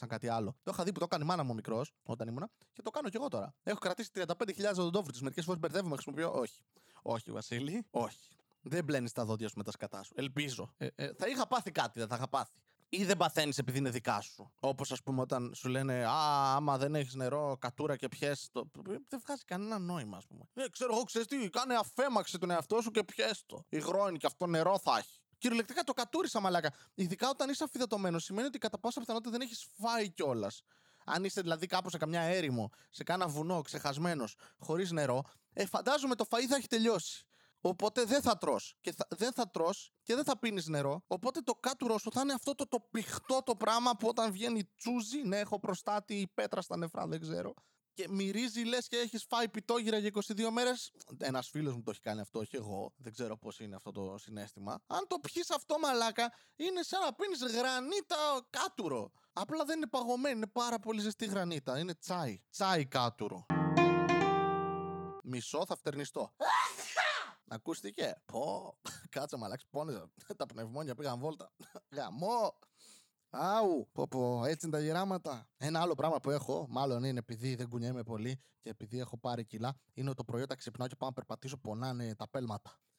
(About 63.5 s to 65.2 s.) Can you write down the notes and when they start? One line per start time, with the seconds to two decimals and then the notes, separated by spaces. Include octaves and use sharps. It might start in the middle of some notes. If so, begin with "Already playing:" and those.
Already playing: F2 D#3
63.77 F4
64.09 F4
64.21 G4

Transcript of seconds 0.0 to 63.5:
σαν κάτι άλλο. Το είχα δει που το έκανε η μάνα μου μικρός όταν ήμουνα και το κάνω κι εγώ τώρα. Έχω κρατήσει 35.000 οδοντόβουρτσε. Μερικές φορές μπερδεύομαι, χρησιμοποιώ. Όχι. Όχι, Βασίλη. Όχι. Δεν μπλένεις τα δόντια σου με τα σκατά σου. Ελπίζω. Ε, ε, θα είχα πάθει κάτι, δεν θα είχα πάθει ή δεν παθαίνεις επειδή είναι δικά σου. Όπως ας πούμε όταν σου λένε Α, άμα δεν έχεις νερό, κατούρα και πιες το. Δεν βγάζει κανένα νόημα, ας πούμε. Ε, ξέρω εγώ, ξέρεις τι, κάνε αφέμαξη τον εαυτό σου και πιες το. Υγρώνει και αυτό νερό θα έχει. Κυριολεκτικά το κατούρισα μαλάκα. Ειδικά όταν είσαι αφιδατωμένο, σημαίνει ότι κατά πάσα πιθανότητα δεν έχεις φάει κιόλας. Αν είσαι δηλαδή κάπου σε καμιά έρημο, σε κάνα βουνό, ξεχασμένος, χωρίς νερό, ε, φαντάζομαι το φαΐ θα έχει τελειώσει. Οπότε δεν θα τρως. Και θα, δεν θα τρως και δεν θα πίνεις νερό. Οπότε το κάτουρό σου θα είναι αυτό το, το πηχτό το πράγμα που όταν βγαίνει τσούζι, ναι, έχω προστάτη ή πέτρα στα νεφρά, δεν ξέρω. Και μυρίζει, λες και έχεις φάει πιτόγυρα για 22 μέρες. Ένας φίλος μου το έχει κάνει αυτό, όχι εγώ. Δεν ξέρω πώς είναι αυτό το συνέστημα. Αν το πιεις αυτό, μαλάκα, είναι σαν να πίνεις γρανίτα κάτουρο. Απλά δεν είναι παγωμένη, είναι πάρα πολύ ζεστή γρανίτα. Είναι τσάι. Τσάι κάτουρο.